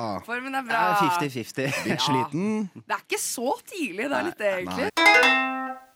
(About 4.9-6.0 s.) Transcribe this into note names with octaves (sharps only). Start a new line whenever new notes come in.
E4
G#4
B3
C4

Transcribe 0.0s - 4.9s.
Formen er bra. Ja, 50-50. Litt sliten. Det er ikke så tidlig, det er litt det, egentlig.